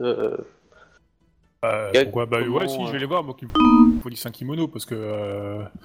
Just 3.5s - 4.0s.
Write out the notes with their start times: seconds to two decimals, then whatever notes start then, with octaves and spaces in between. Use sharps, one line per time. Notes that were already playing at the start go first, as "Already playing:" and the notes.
3.55 D#4
3.60 B3
3.65 A#3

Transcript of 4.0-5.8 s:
faut 10 un kimono, parce que euh,